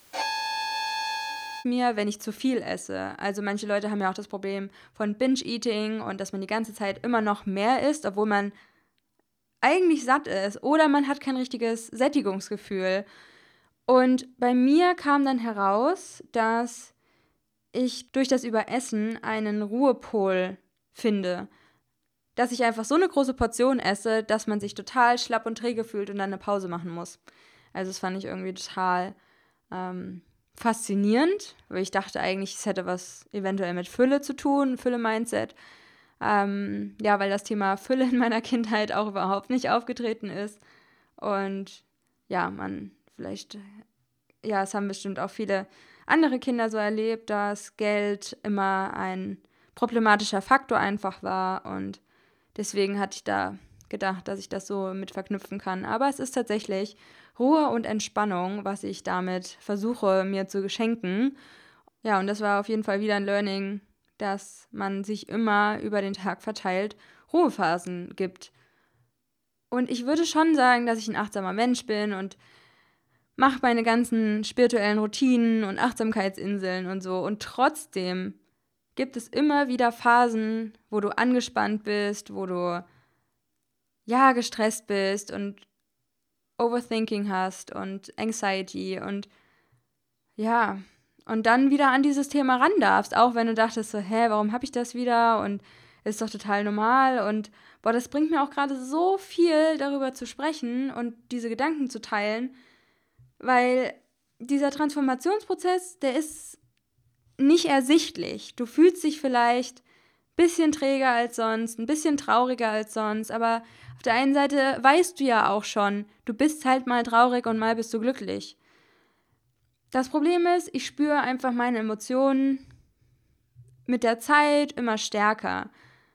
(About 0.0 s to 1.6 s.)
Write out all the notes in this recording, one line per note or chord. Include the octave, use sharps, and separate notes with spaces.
G#5 A5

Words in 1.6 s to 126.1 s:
mir, wenn ich zu viel esse. Also manche Leute haben ja auch das Problem von Binge-Eating und dass man die ganze Zeit immer noch mehr isst, obwohl man eigentlich satt ist oder man hat kein richtiges Sättigungsgefühl. Und bei mir kam dann heraus, dass ich durch das Überessen einen Ruhepol finde. Dass ich einfach so eine große Portion esse, dass man sich total schlapp und träge fühlt und dann eine Pause machen muss. Also das fand ich irgendwie total ähm, faszinierend, weil ich dachte eigentlich, es hätte was eventuell mit Fülle zu tun, Fülle-Mindset. Ähm, ja, weil das Thema Fülle in meiner Kindheit auch überhaupt nicht aufgetreten ist. Und ja, man vielleicht, ja, es haben bestimmt auch viele andere Kinder so erlebt, dass Geld immer ein problematischer Faktor einfach war und deswegen hatte ich da gedacht, dass ich das so mit verknüpfen kann. Aber es ist tatsächlich Ruhe und Entspannung, was ich damit versuche mir zu geschenken. Ja, und das war auf jeden Fall wieder ein Learning, dass man sich immer über den Tag verteilt Ruhephasen gibt. Und ich würde schon sagen, dass ich ein achtsamer Mensch bin und mache meine ganzen spirituellen Routinen und Achtsamkeitsinseln und so. Und trotzdem gibt es immer wieder Phasen, wo du angespannt bist, wo du ja gestresst bist und Overthinking hast und Anxiety und ja, und dann wieder an dieses Thema ran darfst, auch wenn du dachtest so, hä, warum habe ich das wieder? Und ist doch total normal. Und boah, das bringt mir auch gerade so viel darüber zu sprechen und diese Gedanken zu teilen, weil dieser Transformationsprozess, der ist nicht ersichtlich. Du fühlst dich vielleicht ein bisschen träger als sonst, ein bisschen trauriger als sonst, aber auf der einen Seite weißt du ja auch schon, du bist halt mal traurig und mal bist du glücklich. Das Problem ist, ich spüre einfach meine Emotionen mit der Zeit immer stärker.